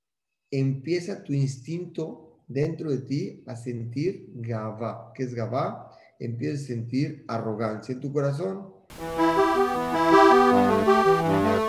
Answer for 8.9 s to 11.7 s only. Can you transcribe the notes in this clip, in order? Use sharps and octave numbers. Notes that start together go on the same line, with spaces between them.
E3
E4
G4
B3
E3
E4
G4
B3
G2
A3
G4
E3
G2
A3